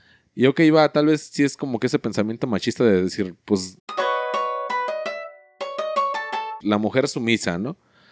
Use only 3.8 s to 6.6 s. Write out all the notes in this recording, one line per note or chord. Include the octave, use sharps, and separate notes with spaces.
D#6
F#4 B4 C#5 D#5 C#6
C#5 C#6
B4 B5
D#5
E5
C#5 C#6
D#5 D#6
C#5 C#6
A4 A5
A4 A5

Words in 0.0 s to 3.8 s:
Y ok, va, tal vez sí es como que ese pensamiento machista de decir, pues